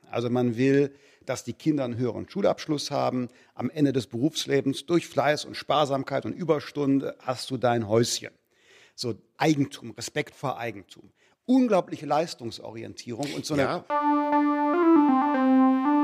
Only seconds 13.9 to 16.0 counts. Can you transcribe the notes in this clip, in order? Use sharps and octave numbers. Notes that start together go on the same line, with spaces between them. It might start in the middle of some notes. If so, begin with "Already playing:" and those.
Already playing: D4
D4
F4
E4
D4
C4
D4
C4
D4